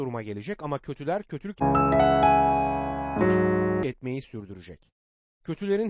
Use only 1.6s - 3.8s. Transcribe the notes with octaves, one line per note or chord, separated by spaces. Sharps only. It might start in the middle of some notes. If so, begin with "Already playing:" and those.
Already playing: C#2 C#3 E3 G#5
E6
E5
F#5
G#5
G#2 F#3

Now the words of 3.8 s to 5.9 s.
etmeyi sürdürecek. Kötülerin